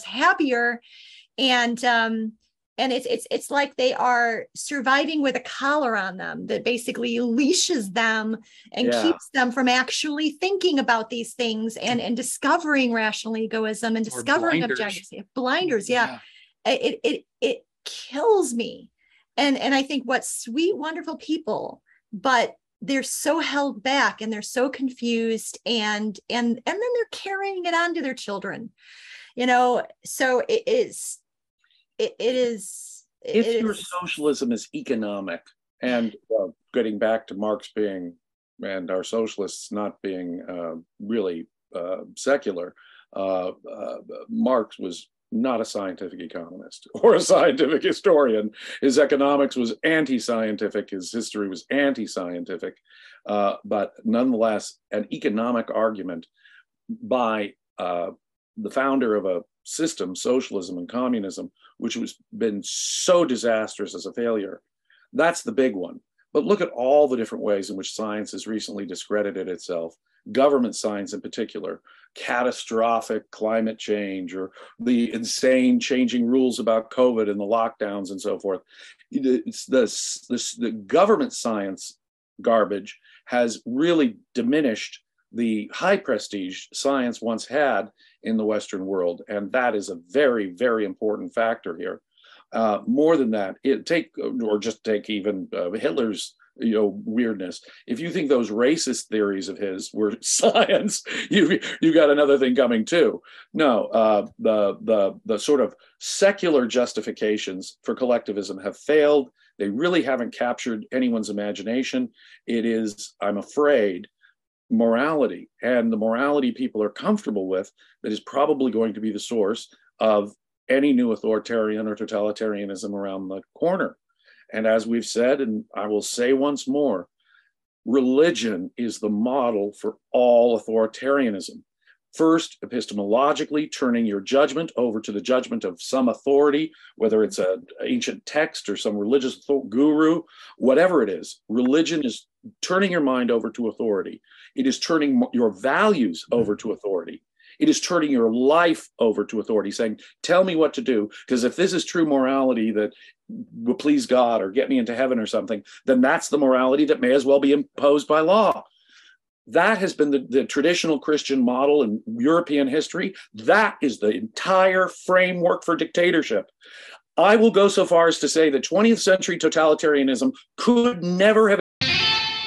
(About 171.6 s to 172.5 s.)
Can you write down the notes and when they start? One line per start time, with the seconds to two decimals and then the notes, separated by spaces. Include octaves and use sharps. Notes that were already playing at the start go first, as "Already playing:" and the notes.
171.82 C4
171.88 F4
171.94 F#4
172.00 A4